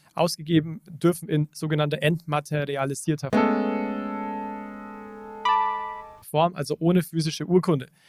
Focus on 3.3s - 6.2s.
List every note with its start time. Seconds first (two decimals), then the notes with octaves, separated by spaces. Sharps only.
3.33 G#3 A3 B3 C#4 A4
5.45 A5 B5 D6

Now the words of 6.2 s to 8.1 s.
Form, also ohne physische Urkunde.